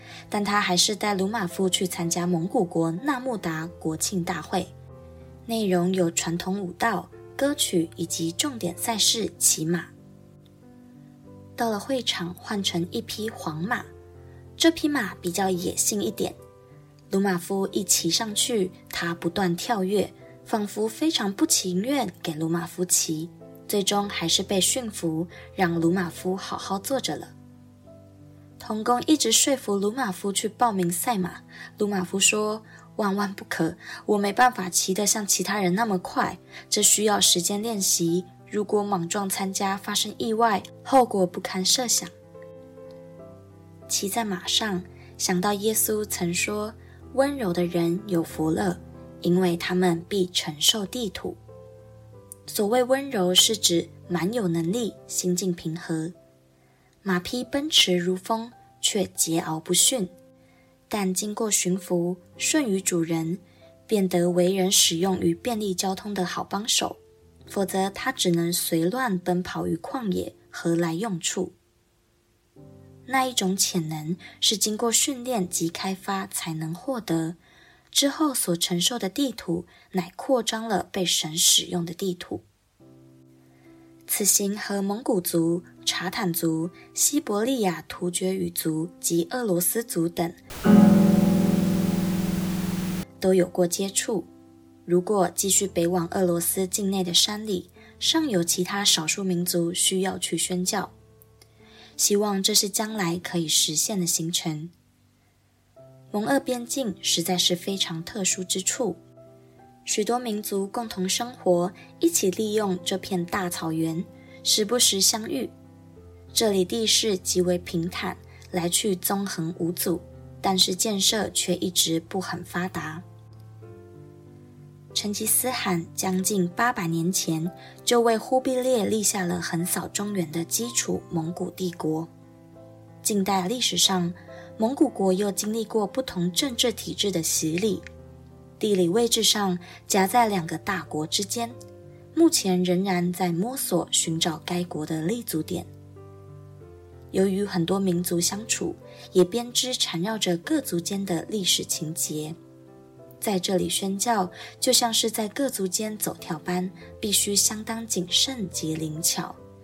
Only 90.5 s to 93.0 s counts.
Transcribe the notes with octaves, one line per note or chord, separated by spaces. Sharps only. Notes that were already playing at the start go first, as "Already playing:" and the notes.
E2 G#2 F#3 G#4 F6 F#6